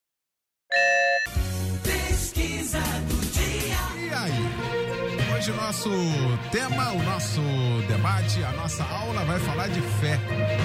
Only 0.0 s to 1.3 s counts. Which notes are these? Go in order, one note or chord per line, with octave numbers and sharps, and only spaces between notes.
C#5 F5 A6 A#6 E7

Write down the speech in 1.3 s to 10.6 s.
Pesquisa do dia. E aí? Hoje o nosso tema, o nosso debate, a nossa aula vai falar de fé.